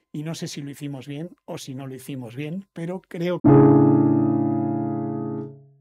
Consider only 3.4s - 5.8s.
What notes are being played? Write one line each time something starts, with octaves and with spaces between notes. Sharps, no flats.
A2 C#3 D4 G#4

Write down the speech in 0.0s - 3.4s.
y no sé si lo hicimos bien o si no lo hicimos bien, pero creo